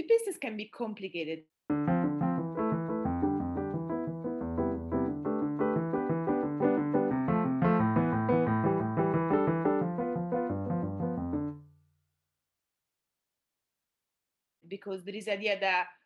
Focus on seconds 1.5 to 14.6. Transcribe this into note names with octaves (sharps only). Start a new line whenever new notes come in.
D3
F3 C4
D3
F3 C4
E3
A3 E4 B4
E3
A3 E4 B4
F2
D3 G3 D4 G4
F2
D3 G3 D4 G4
E3
B3 E4
E3
B3 E4
E2
C3 G3 B3 E4
E2
C3 G3 B3 E4
D3
A3 D4 G4 B4
D3
A3 D4 G4 B4
E3
B3 D4 G4 B4
E3
B3 D4 G4 B4
D3
G3 B3 D4
D3
G3 B3 D4
C3
F3 A3
C3
F3 A3
A2
E3 B3
A2
E3 B3
A2
E3 G3
A2
E3 G3
E3
G3 D4 A4
E3
G3 D4 A4
F3
B3 F4 B4
F3
B3 F4 B4
G2
F3 B3
G2
F3 B3
F2
D3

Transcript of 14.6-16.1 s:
because there is idea that